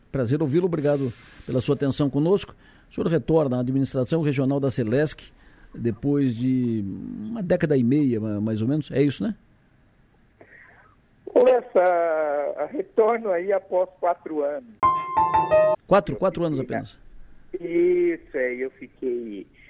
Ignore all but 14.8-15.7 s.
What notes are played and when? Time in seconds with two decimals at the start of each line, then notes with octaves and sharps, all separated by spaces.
14.83 C6
15.17 A5
15.34 A5
15.51 D#5